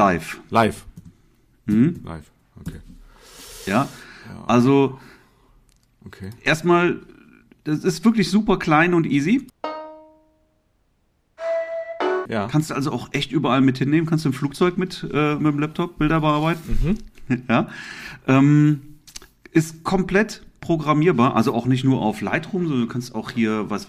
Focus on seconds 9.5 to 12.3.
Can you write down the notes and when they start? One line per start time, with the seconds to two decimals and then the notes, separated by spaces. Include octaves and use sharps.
9.64 D#4
11.39 E5
12.00 G#3 D4 E4 F#4